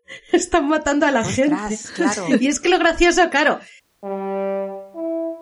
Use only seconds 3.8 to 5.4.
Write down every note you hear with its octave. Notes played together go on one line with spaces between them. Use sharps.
G3
E4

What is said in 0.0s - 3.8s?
están matando a la gente. claro. Y es que lo gracioso, claro,